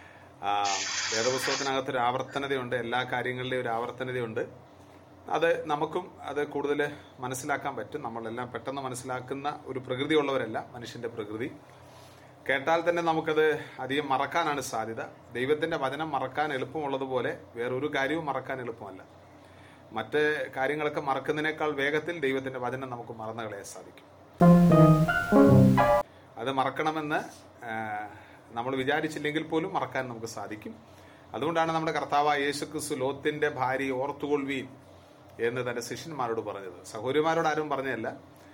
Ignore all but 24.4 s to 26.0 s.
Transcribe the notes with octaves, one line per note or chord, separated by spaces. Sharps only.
F3 F4
D#3 E3 D#5
F5 F6 F#6
G#3 C#4
G2 C3
D5 F5 G#5 B5